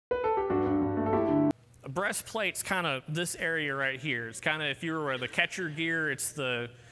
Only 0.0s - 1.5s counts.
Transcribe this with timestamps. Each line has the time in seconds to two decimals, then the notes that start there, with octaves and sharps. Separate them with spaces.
0.11 B4
0.24 A4
0.37 G4
0.50 G2 D4 F#4
0.66 G2
0.81 G2
0.97 A3
1.06 A4
1.13 A3 E4 G4
1.28 D3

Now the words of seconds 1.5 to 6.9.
a breastplate's kind of this area right here. It's kind of if you were the catcher gear, it's the